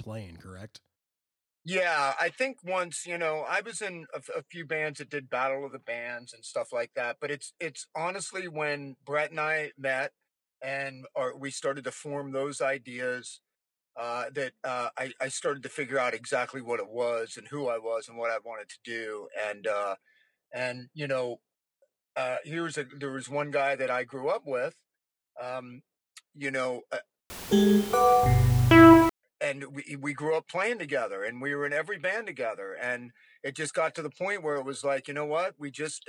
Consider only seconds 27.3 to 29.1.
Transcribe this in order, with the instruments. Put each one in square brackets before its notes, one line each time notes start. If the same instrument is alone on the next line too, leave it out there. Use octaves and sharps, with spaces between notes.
[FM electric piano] G#3 G4 A4
B4 F#5 D6
G1 B2
[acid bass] E4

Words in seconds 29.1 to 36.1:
and we we grew up playing together, and we were in every band together, and it just got to the point where it was like, you know what, we just